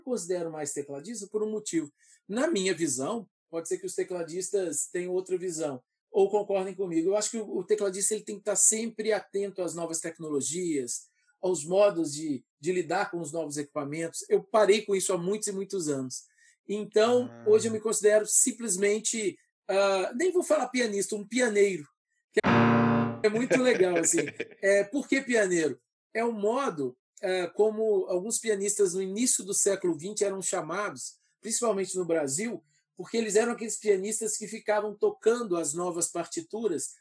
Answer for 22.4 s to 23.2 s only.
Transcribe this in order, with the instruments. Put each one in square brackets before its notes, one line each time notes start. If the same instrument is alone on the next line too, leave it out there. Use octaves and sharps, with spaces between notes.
[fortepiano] A1 D2 A#2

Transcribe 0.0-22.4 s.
considero mais tecladista por um motivo. Na minha visão, pode ser que os tecladistas tenham outra visão ou concordem comigo. Eu acho que o tecladista ele tem que estar sempre atento às novas tecnologias, aos modos de, de lidar com os novos equipamentos. Eu parei com isso há muitos e muitos anos. Então, ah. hoje eu me considero simplesmente, uh, nem vou falar pianista, um pianeiro, que